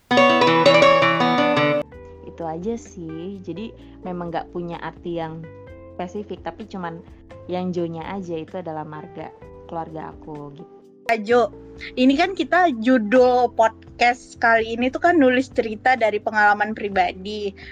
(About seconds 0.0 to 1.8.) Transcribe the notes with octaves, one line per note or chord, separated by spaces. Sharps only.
B3
C#5
E4
B4
E3
E3 C#5
D5
E3 C#5
E3
B3
D4
D3